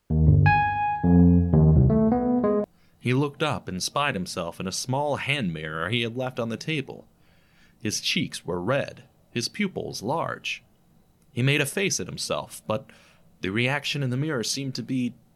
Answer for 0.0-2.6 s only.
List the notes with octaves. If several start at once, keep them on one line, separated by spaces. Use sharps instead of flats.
D#2
G1
G#5
F2
D#2
C2
A3
B3
G#3